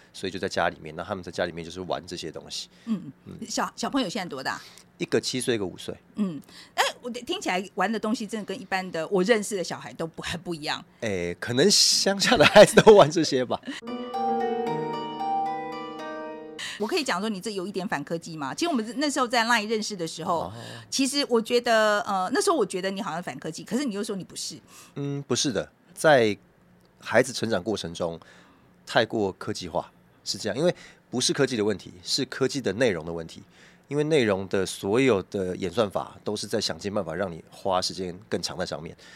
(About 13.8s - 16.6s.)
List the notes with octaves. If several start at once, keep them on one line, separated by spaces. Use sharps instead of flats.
A#3
B3 D5
A#3 G5
A#3
A3 F#4
D#3 A#4
D5
G5
B4
D5
D#4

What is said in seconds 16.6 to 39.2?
我可以讲说，你这有一点反科技吗？其实我们那时候在 LINE 认识的时候，其实我觉得，呃，那时候我觉得你好像反科技，可是你又说你不是。嗯，不是的，在孩子成长过程中太过科技化是这样，因为不是科技的问题，是科技的内容的问题。因为内容的所有的演算法都是在想尽办法让你花时间更长在上面，